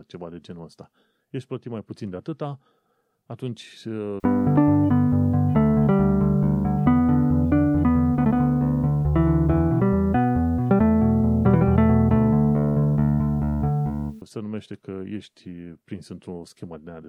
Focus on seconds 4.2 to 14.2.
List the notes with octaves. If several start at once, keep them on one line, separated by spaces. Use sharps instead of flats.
G2 B3
D3
D4
G2
D3 B3
G2
D3
D2 A3
D3
G3
D2
D3
D2
D3
E2 B3
D3
E2
D3 D4
E2
B3
D3
D2 B3
A3
B3
D3
D2
D3
D2
E3
D3
E2 E3
B2
G3
E2
B2 B3
E2
B2
G3
E2 A3
B2
E2
B2 G3
E3
G3
E2
A3
B2
D2 A3
D3
D2
D3
D2
D3
D2
D3
D2